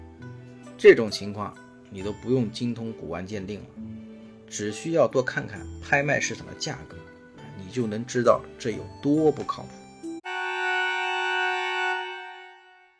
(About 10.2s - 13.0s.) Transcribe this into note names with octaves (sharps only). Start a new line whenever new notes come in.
F#4 F#5 G5 A5 A#5 F#6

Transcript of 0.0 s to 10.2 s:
这种情况你都不用精通古玩鉴定了，只需要多看看拍卖市场的价格。你就能知道这有多不靠谱。